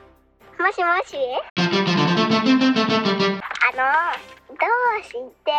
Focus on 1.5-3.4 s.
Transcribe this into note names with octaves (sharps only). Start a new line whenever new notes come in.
F3
G3
F3
D3
F3
A3
A3
C4
C4
A3
A3
G3
G3